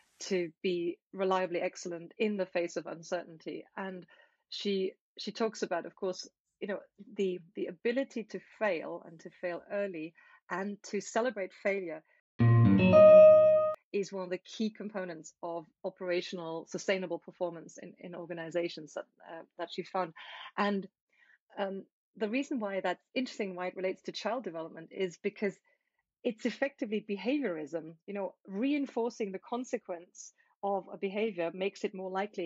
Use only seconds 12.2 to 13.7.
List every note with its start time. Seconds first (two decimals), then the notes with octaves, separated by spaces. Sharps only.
12.40 A#2
12.65 G2
12.79 F#3
12.93 D#5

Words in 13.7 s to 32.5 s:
is one of the key components of operational sustainable performance in, in organizations that uh, that she found and um, the reason why that's interesting why it relates to child development is because it's effectively behaviorism you know reinforcing the consequence of a behavior makes it more likely